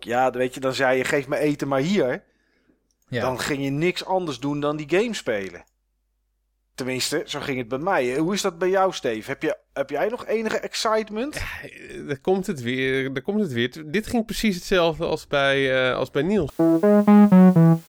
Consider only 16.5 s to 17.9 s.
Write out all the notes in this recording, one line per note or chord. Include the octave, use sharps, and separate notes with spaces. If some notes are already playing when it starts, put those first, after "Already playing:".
E3
G#3
G#3
F#3
E3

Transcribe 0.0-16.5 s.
Ja, dan weet je, dan zei je, geef me eten maar hier. Ja, Dan ging je niks anders doen dan die game spelen. Tenminste, zo ging het bij mij. Hoe is dat bij jou, Steve? Heb, je, heb jij nog enige excitement? Daar komt het weer. Daar komt het weer. Dit ging precies hetzelfde als bij, eh, als bij Niels.